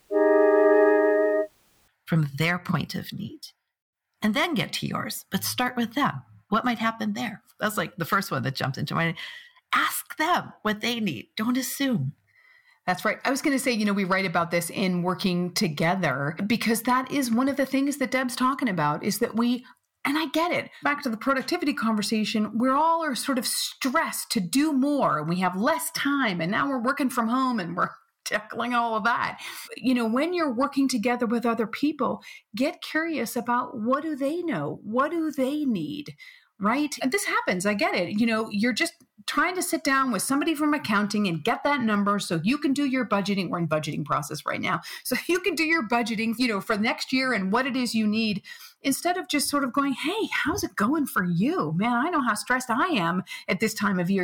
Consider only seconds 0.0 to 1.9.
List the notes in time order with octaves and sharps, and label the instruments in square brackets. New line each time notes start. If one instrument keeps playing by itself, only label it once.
[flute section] D#4 G4 G#4 D#5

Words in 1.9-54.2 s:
from their point of need? and then get to yours, but start with them. What might happen there? That's like the first one that jumped into my Ask them what they need. Don't assume. That's right. I was going to say, you know, we write about this in working together because that is one of the things that Deb's talking about is that we and I get it. Back to the productivity conversation, we're all are sort of stressed to do more and we have less time and now we're working from home and we're tackling all of that. You know, when you're working together with other people, get curious about what do they know? What do they need? Right? And this happens. I get it. You know, you're just trying to sit down with somebody from accounting and get that number so you can do your budgeting. We're in budgeting process right now. So you can do your budgeting, you know, for next year and what it is you need instead of just sort of going, Hey, how's it going for you? Man, I know how stressed I am at this time of year.